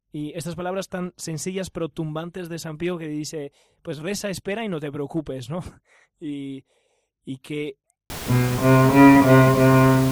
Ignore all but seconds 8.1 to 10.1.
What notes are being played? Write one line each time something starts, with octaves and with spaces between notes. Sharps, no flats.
B2
C3
C#3
C3
C3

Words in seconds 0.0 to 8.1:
Y estas palabras tan sencillas pero tumbantes de San Pío que dice, pues reza, espera y no te preocupes, ¿no? y, y que